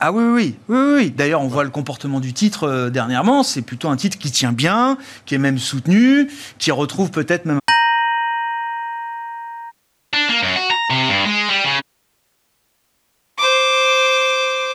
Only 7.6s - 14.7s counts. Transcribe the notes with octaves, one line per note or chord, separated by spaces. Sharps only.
A#5 G6 A#6 D#7 F#7
D4
A#3
F#2
F#4
A#5
C3
G2
G#3
G3
C#3
C5 D6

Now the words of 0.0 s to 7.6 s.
Ah oui, oui, oui, oui, oui. D'ailleurs, on voit le comportement du titre dernièrement. C'est plutôt un titre qui tient bien, qui est même soutenu, qui retrouve peut-être même